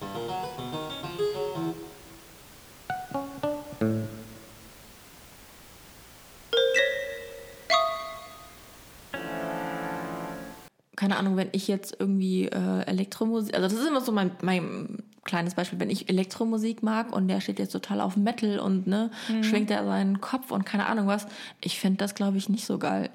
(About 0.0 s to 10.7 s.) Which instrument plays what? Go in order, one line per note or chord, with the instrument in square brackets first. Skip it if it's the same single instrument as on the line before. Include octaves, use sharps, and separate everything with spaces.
[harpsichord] G2
A#2
F#3
B4
B2
D#3
C#4
F3
G#4
F#3
E2
[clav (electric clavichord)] F#5
C#4
D4
A2
[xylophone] A#4 C5
C#5 A#6 B6 E7
E5 F5 C#6 D#6
[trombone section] D3 E3 F3 [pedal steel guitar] A3 C#4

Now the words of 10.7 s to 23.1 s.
keine Ahnung, wenn ich jetzt irgendwie äh, Elektromusik, also das ist immer so mein, mein kleines Beispiel, wenn ich Elektromusik mag und der steht jetzt total auf Metal und ne, mhm. schwingt er seinen Kopf und keine Ahnung was, ich finde das glaube ich nicht so geil.